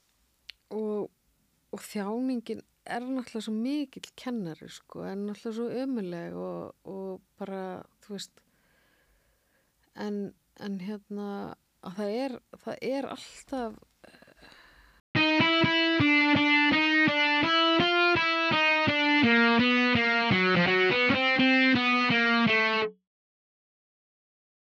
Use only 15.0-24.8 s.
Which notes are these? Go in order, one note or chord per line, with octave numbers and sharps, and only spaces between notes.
D#4
E4
E4
D4
D4
D#4
D4
E4
F4
E4
D#4
D4
A#3
B3
A#3
F#3
F3
F#3
B3
C#4
C4
C4
B3
A#3
A3